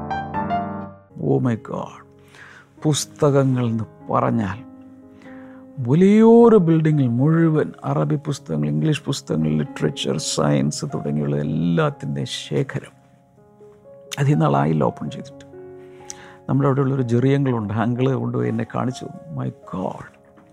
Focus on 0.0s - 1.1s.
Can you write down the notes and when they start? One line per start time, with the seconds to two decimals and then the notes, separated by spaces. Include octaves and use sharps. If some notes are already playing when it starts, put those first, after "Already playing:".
Already playing: F2 D3 A3
0.11 G5
0.34 G2 D#3 A3 A5
0.50 F5